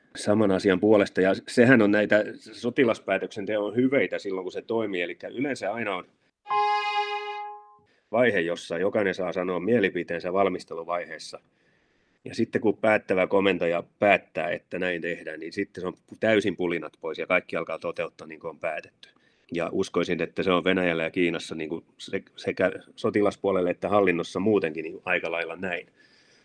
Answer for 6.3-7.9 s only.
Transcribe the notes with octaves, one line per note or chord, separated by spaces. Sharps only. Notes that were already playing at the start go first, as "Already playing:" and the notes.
G#4 G#5 C6